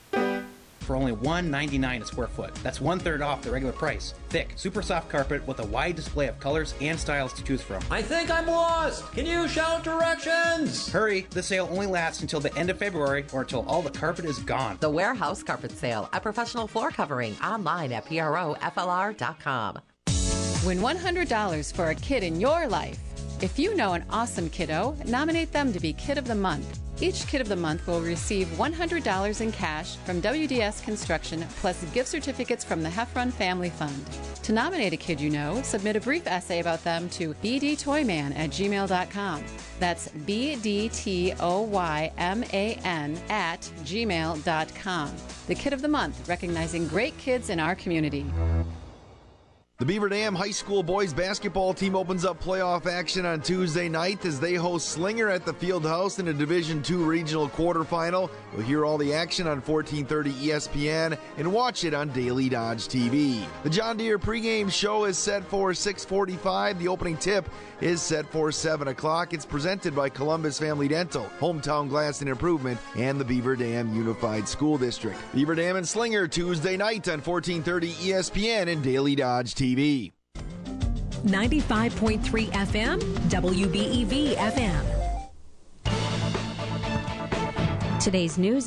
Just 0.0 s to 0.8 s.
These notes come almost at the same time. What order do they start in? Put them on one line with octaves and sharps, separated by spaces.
G4 B3 G3